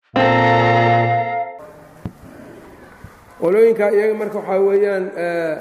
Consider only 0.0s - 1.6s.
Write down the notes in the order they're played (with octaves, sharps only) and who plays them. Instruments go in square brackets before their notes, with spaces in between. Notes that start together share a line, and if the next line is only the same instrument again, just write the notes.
[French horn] A#2 [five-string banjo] C4 [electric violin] A4 A#5 [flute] F5